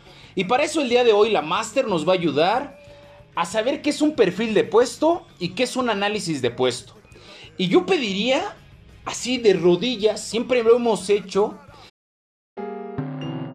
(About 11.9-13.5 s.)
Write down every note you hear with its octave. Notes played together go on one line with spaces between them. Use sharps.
G3 A#3 G#4
D3 C4
B2 E3 F7